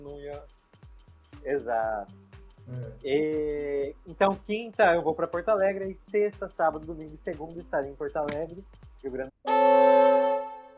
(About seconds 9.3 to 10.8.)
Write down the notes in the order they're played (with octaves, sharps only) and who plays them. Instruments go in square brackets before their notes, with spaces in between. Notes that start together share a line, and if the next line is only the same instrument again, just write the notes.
[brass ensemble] C4 C#5 [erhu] A4